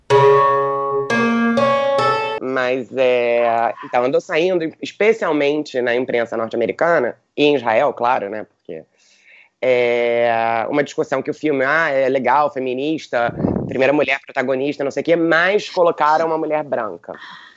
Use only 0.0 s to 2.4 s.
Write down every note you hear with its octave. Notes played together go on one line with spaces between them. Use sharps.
C#3
A#3
C#4
A4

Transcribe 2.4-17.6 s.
Mas é, então andou saindo, especialmente na imprensa norte-americana e em Israel, claro, né? Porque é uma discussão que o filme ah, é legal, feminista, primeira mulher protagonista, não sei o quê, mas colocaram uma mulher branca.